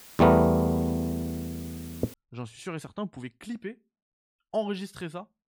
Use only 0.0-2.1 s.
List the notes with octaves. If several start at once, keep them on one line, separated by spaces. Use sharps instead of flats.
E2 G3 A3 B3 A#4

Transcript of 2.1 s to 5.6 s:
j'en suis sûr et certain, vous pouvez clipper, enregistrer ça,